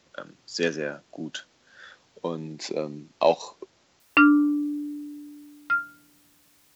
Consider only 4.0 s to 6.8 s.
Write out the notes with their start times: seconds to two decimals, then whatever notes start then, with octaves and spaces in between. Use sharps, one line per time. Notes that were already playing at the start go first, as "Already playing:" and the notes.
4.17 D4 F6
5.70 F6